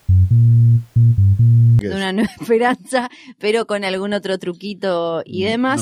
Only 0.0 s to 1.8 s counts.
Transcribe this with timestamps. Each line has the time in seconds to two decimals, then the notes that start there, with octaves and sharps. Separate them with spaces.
0.09 F#2
0.31 A#2
0.96 A#2
1.18 G2
1.39 A#2